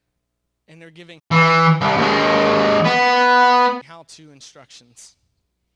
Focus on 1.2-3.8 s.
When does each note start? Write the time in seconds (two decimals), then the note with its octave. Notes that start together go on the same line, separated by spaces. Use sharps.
1.31 E3
1.81 C2
1.97 D#2 G#3
2.85 B3